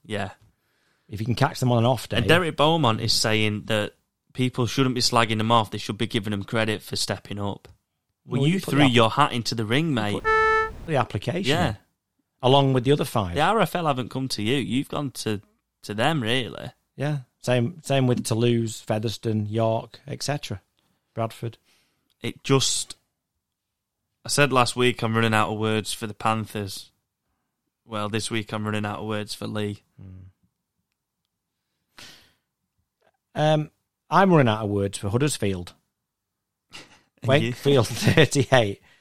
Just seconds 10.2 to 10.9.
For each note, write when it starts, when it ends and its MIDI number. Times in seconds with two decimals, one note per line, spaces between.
10.26 10.63 69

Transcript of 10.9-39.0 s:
the application, Yeah. in, along with the other five. The RFL haven't come to you. You've gone to, to them, really. Yeah. Same same with Toulouse, Featherstone, York, etc. Bradford. It just. I said last week I'm running out of words for the Panthers. Well, this week I'm running out of words for Leigh. Um, I'm running out of words for Huddersfield. Wakefield 38,